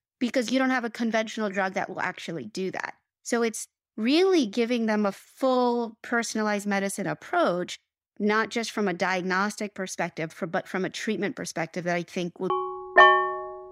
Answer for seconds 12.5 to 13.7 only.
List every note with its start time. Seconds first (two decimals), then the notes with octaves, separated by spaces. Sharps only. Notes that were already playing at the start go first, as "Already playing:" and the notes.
Already playing: F#4 G#5 C#6
12.96 F#4 D#5 G#5 C#6